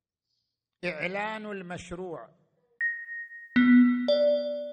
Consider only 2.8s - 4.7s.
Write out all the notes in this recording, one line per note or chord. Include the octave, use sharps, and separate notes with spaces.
A#6
B3
D5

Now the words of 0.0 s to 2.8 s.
إعلان المشروع.